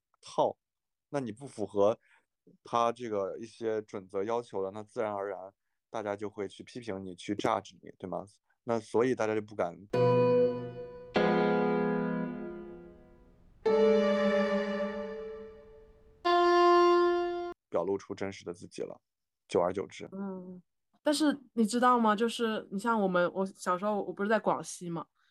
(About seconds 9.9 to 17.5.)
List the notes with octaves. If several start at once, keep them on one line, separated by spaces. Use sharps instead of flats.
B2 F3 B4
F3 G#3 B3
G#3 A4 D5
F4